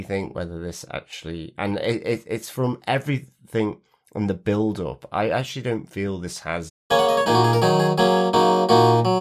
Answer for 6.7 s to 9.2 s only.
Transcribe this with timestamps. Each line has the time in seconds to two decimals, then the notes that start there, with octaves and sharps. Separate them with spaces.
6.91 C#3 A#3 C#4 G#5
6.99 F#5
7.09 D#5
7.17 C#5
7.26 A#2 A#3 D#4 G#4
7.35 F#4
7.44 G#4
7.53 A#4
7.62 D#3 F#3 D#4 G#4
7.80 G#4
7.98 F#3 A#3 C#4 G#4
8.33 C#3 F#3 A#3 D#4
8.69 A#2 A#3 D#4 F#4
9.05 F#3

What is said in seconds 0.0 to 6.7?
think whether this actually, and it, it, it's from everything and the build up. I actually don't feel this has